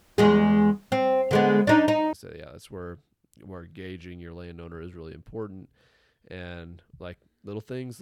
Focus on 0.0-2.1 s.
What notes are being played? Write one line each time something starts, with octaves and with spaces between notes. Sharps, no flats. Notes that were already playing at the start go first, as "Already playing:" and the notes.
E2 G#3 G#4
C4
D3 G#3 B3
D4 D#4
D#4